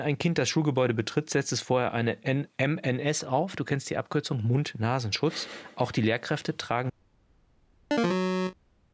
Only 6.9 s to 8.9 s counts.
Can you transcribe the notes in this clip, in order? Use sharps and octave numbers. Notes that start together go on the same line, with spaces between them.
D4
A#3
F3
F#3